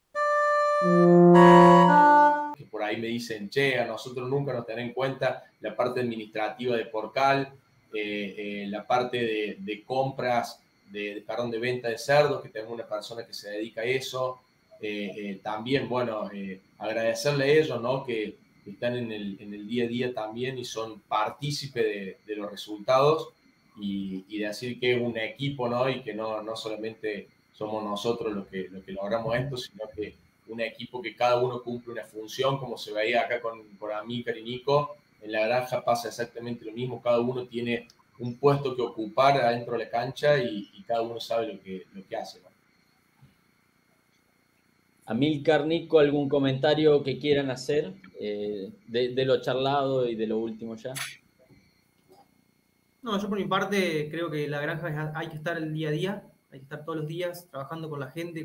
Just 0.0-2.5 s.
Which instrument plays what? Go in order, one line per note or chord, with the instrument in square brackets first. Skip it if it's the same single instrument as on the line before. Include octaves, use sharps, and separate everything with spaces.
[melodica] D5
[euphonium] F3
[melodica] C#5 A#5 B5
D4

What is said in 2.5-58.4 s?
que por ahí me dicen, che, a nosotros nunca nos tienen en cuenta la parte administrativa de Porcal, eh, la parte de, de compras de, perdón, de venta de cerdos, que tenemos una persona que se dedica a eso. Eh, eh, también, bueno, eh, agradecerle a ellos, ¿no? Que, están en el, en el, día a día también y son partícipe de, de los resultados y, y, decir que es un equipo, ¿no? Y que no, no solamente somos nosotros los que, los que logramos esto, sino que un equipo que cada uno cumple una función, como se veía acá con, con Amícar y Nico. En la granja pasa exactamente lo mismo, cada uno tiene un puesto que ocupar adentro de la cancha y, cada uno sabe lo que, lo que hace. ¿no? Amilcar, Nico, ¿algún comentario que quieran hacer eh, de, lo charlado y de lo último ya? No, yo por mi parte creo que la granja hay que estar el día a día, hay que estar todos los días trabajando con la gente,